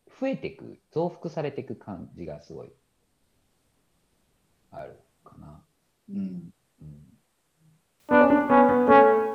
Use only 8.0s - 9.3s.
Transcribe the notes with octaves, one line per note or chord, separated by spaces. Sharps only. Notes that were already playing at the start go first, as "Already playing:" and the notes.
B3 D4
C#4
D4
B3 C#4
B3
A3 C#4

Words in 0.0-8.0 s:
増えていく、増幅されていく感じがすごいあるかな。うん、うん。